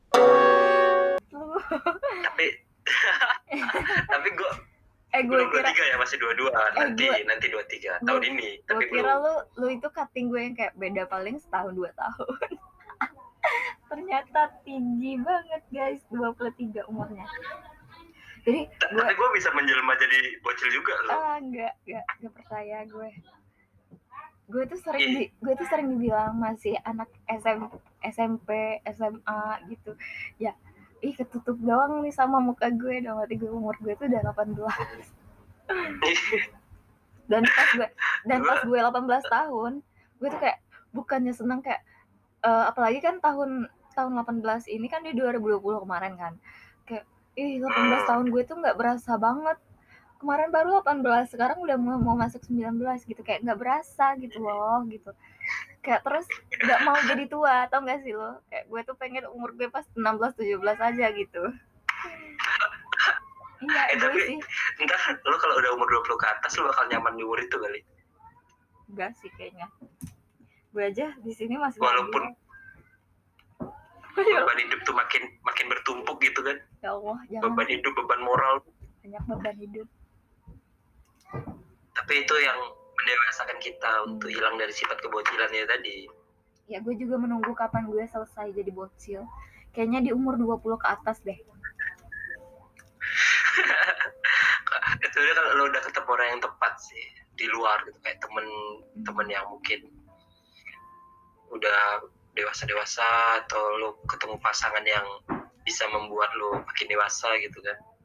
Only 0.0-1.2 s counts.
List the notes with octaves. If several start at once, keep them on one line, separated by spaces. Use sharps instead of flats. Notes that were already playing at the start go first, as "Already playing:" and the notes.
C#3 B3 F#4 G4 C#5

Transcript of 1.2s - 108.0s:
lu. tapi tapi gua Eh, gue belum kira 23 ya masih 22 nanti gue- nanti 23 tahun ini gue tapi kira belum. lu lu itu cutting gue yang kayak beda paling setahun dua tahun. Ternyata tinggi banget guys. 23 umurnya. Jadi gue tapi gua bisa menjelma jadi bocil juga loh. Ah enggak enggak enggak percaya gue gue tuh sering di, gue tuh sering dibilang masih anak SM, SMP SMA gitu. Ya ih ketutup doang nih sama muka gue dong. Berarti gue umur gue tuh udah 18 dan pas gue dan pas gue 18 tahun gue tuh kayak bukannya seneng kayak eh, apalagi kan tahun tahun 18 ini kan di 2020 kemarin kan. Kayak ih 18 tahun gue tuh nggak berasa banget kemarin baru 18 sekarang udah mau, mau masuk 19 gitu. Kayak nggak berasa gitu loh gitu. Kayak terus nggak mau jadi tua tau gak sih lo? Kayak gue tuh pengen umur gue pas 16 17 aja gitu. Iya Eh, tapi- sih. Entar lo kalau udah umur 20 ke atas lo bakal nyaman di umur itu kali. enggak sih kayaknya. Gue aja di sini masih Walaupun beban hidup tuh makin makin bertumpuk gitu kan. ya Allah jangan. Beban hidup, beban moral. banyak beban hidup Tapi itu yang mendewasakan kita untuk hilang dari sifat kebocilannya tadi. ya gue juga menunggu kapan gue selesai jadi bocil kayaknya di umur 20 ke atas deh Kecuali kalau lo udah ketemu orang yang tepat sih di luar gitu kayak temen-temen yang mungkin udah dewasa-dewasa atau lo ketemu pasangan yang bisa membuat lo makin dewasa gitu kan.